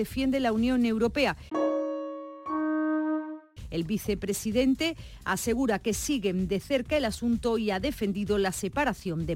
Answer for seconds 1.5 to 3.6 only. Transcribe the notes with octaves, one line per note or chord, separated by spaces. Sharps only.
D#4 C#5
D#4 C#6